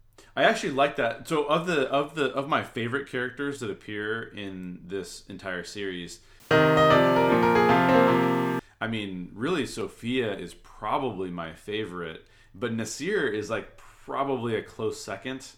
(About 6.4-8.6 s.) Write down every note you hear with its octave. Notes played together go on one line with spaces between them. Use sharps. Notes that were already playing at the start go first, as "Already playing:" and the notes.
C3 D#3 D#5
D#5
C3 F3 D5
A#4
A#2 F3
A#4
G#4
C3 F3 F4
C4
A#3
C3 F3